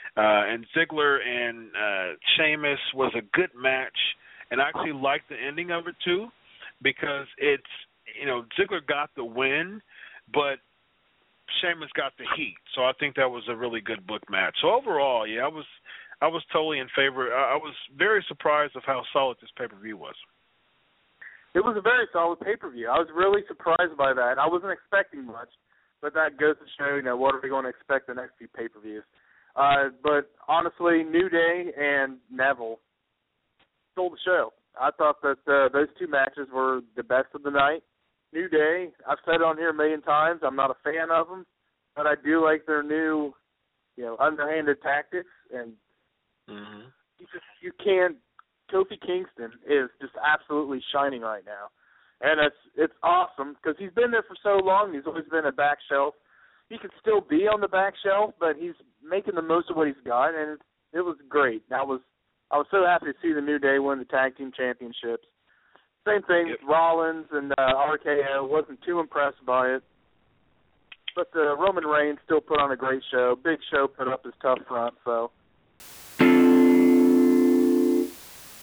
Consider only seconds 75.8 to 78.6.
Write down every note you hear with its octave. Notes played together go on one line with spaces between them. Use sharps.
C4 D4 F4 A4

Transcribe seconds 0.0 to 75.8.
uh, and Ziggler and uh, Sheamus was a good match, and I actually liked the ending of it too, because it's you know Ziggler got the win, but Sheamus got the heat, so I think that was a really good book match. So overall, yeah, I was I was totally in favor. I, I was very surprised of how solid this pay per view was. It was a very solid pay per view. I was really surprised by that. I wasn't expecting much but that goes to show, you know, what are we going to expect the next few pay per views. Uh, but honestly, New Day and Neville stole the show. I thought that uh, those two matches were the best of the night. New Day, I've said it on here a million times. I'm not a fan of them, but I do like their new, you know, underhanded tactics. And mm-hmm. you just you can't. Kofi Kingston is just absolutely shining right now and it's it's awesome because he's been there for so long. He's always been a back shelf. He could still be on the back shelf, but he's making the most of what he's got, and it, it was great. I was I was so happy to see the New Day win the tag team championships. Same thing, yep. Rollins and uh, RKO. wasn't too impressed by it, but the Roman Reigns still put on a great show. Big Show put up his tough front, so